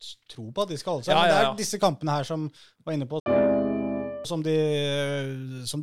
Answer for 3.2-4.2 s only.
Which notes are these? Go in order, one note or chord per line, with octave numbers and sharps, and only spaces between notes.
E2 C3 E3 G#3 D5